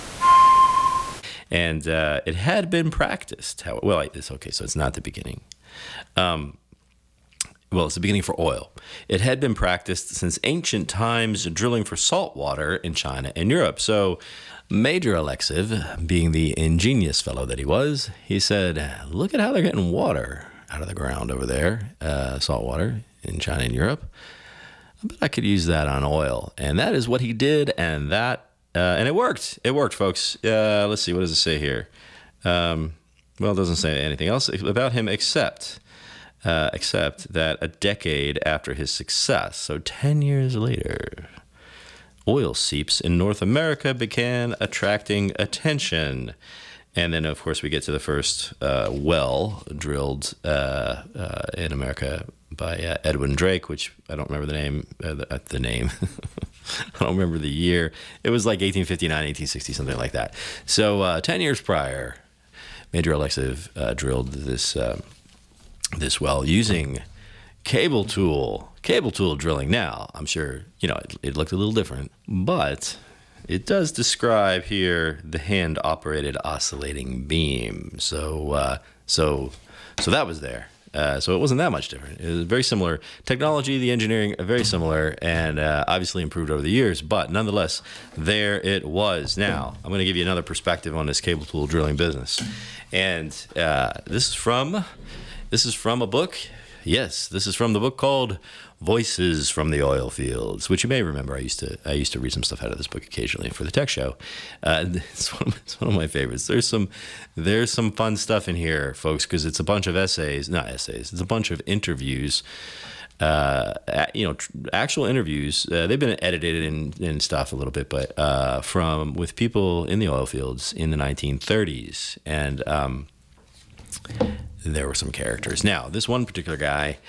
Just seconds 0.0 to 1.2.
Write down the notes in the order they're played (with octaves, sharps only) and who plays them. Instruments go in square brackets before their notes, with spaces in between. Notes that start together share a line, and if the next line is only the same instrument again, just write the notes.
[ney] C6